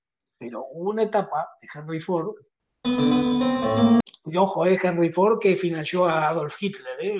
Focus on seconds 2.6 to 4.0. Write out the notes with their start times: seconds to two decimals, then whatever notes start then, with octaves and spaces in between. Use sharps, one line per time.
2.85 B3
2.98 D3
3.11 B3
3.41 C4
3.62 A2
3.77 A#3